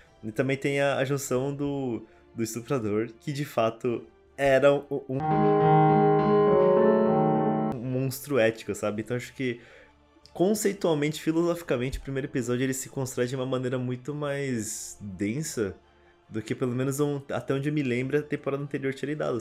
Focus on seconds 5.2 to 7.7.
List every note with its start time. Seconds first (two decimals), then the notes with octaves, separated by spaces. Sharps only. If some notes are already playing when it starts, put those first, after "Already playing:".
Already playing: D#3
5.31 G#3
5.60 D#3
5.89 G#3
6.19 G#3
6.47 F#3
6.76 A3
7.06 D#3
7.35 A3